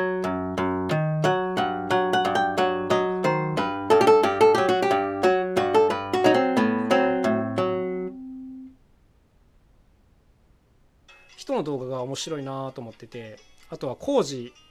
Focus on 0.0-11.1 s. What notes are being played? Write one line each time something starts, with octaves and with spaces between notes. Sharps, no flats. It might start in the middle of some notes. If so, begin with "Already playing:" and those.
Already playing: F#3
F#2
F#2
D#3
F#3 F#5
G2 F#5
F#3 F#5
F#5
G2
G5
F#3 F#5
F#3 D#5
D#3 C5
G2 B4
G2 A4
G4
A4
G2 G4
A4
F#3 G4
F#4
G4
G2
F#3 F#4
G2 F#4
A4
G2 B4
F#4
F#3 D#4
C4
A2 B3
F#3 C4
A2
F#3